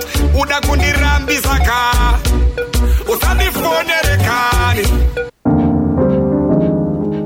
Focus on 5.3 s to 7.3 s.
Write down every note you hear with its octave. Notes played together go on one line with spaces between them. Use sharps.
F1 D#2 D3 A#3
D2 D3 G3 C4
D4
F2 D#3 G#3
D#3 G#3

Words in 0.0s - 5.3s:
Uda kundirambisa ka. Usandifonere kani.